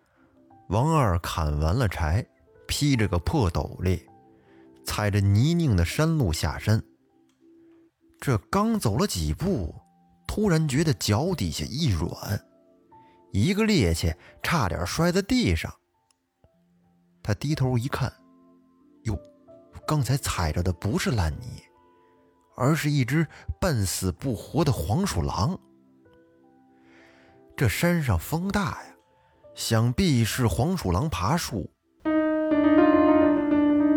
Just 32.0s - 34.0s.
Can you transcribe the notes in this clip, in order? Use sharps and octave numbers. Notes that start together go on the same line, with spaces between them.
D#4
D4
D#4
F4
D4
D#4
D4
D4
D4
D4
D#4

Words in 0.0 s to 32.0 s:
王二砍完了柴。披着个破斗笠，踩着泥泞的山路下山。这刚走了几步，突然觉得脚底下一软，一个趔趄，差点摔在地上。他低头一看，哟，刚才踩着的不是烂泥，而是一只半死不活的黄鼠狼。这山上风大呀，想必是黄鼠狼爬树。